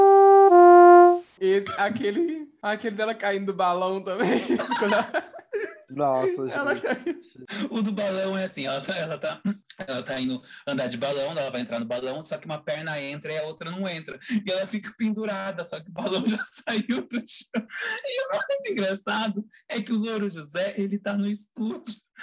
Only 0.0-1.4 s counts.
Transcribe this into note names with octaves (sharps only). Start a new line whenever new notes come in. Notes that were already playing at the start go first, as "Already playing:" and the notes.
Already playing: G4
F4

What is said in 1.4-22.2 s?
Esse, aquele, aquele dela caindo do balão também. Nossa, ela gente. caiu. O do balão é assim, ela tá, ela tá, ela tá indo andar de balão, ela vai entrar no balão, só que uma perna entra e a outra não entra. E ela fica pendurada, só que o balão já saiu do chão. E o mais engraçado é que o Louro José, ele tá no estúdio.